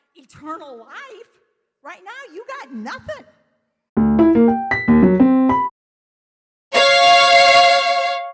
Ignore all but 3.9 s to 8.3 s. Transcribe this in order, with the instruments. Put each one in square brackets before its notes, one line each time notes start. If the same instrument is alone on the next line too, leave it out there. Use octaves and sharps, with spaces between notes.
[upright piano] D2
E4
A#3
G5
B6
D#2
F#3
C4
B5
[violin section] C#5 F5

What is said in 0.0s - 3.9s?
eternal life. Right now, you got nothing